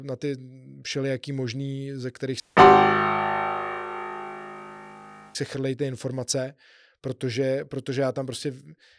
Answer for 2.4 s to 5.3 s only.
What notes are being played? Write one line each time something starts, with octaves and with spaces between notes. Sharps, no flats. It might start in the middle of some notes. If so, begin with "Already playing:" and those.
G#1 G4 F#5 C6